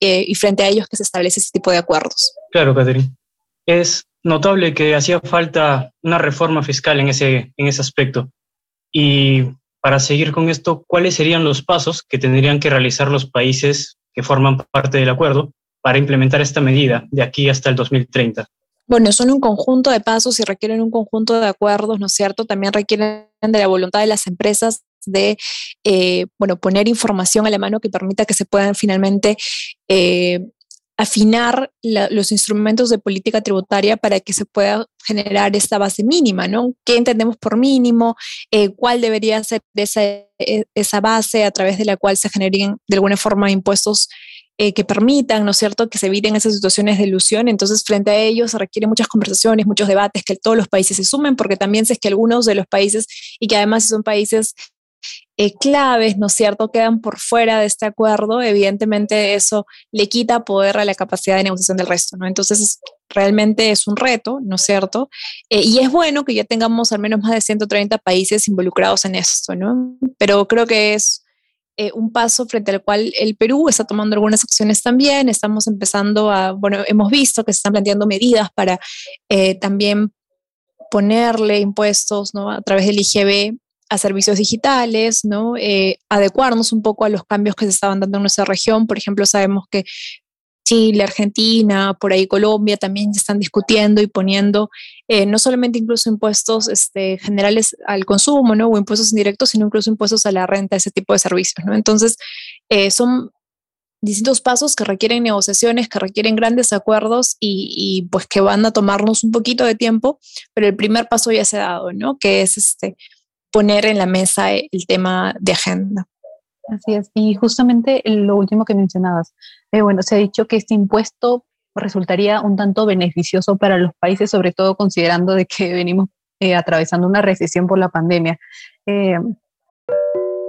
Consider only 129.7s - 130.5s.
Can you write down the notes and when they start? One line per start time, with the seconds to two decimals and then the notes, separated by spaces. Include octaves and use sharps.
129.89 B4 D5
130.15 F#4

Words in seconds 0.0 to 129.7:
Eh, y frente a ellos que se establece ese tipo de acuerdos. Claro, Catherine. Es notable que hacía falta una reforma fiscal en ese, en ese aspecto. Y para seguir con esto, ¿cuáles serían los pasos que tendrían que realizar los países que forman parte del acuerdo para implementar esta medida de aquí hasta el 2030? Bueno, son un conjunto de pasos y requieren un conjunto de acuerdos, ¿no es cierto? También requieren de la voluntad de las empresas de, eh, bueno, poner información a la mano que permita que se puedan finalmente eh, afinar los instrumentos de política tributaria para que se pueda generar esta base mínima, ¿no? ¿Qué entendemos por mínimo? Eh, ¿Cuál debería ser esa, e, esa base a través de la cual se generen de alguna forma impuestos eh, que permitan, ¿no es cierto?, que se eviten esas situaciones de ilusión. Entonces, frente a ello, se requieren muchas conversaciones, muchos debates, que todos los países se sumen, porque también sé que algunos de los países, y que además son países eh, claves, ¿no es cierto?, quedan por fuera de este acuerdo, evidentemente eso le quita poder a la capacidad de negociación del resto, ¿no? Entonces, realmente es un reto, ¿no es cierto? Eh, y es bueno que ya tengamos al menos más de 130 países involucrados en esto, ¿no? Pero creo que es eh, un paso frente al cual el Perú está tomando algunas acciones también, estamos empezando a, bueno, hemos visto que se están planteando medidas para también ponerle impuestos ¿no? a través del IGB a servicios digitales, ¿no? Eh, adecuarnos un poco a los cambios que se estaban dando en nuestra región. Por ejemplo, sabemos que Chile, Argentina, por ahí Colombia también están discutiendo y poniendo eh, no solamente incluso impuestos este, generales al consumo, ¿no? O impuestos indirectos, sino incluso impuestos a la renta, ese tipo de servicios. Entonces, eh, son distintos pasos que requieren negociaciones, que requieren grandes acuerdos y, y, pues que van a tomarnos un poquito de tiempo, pero el primer paso ya se ha dado, ¿no? Que es este, poner en la mesa el tema de agenda. Así es. Y justamente lo último que mencionabas, eh, bueno, se ha dicho que este impuesto resultaría un tanto beneficioso para los países, sobre todo considerando de que venimos eh, atravesando una recesión por la pandemia. Eh,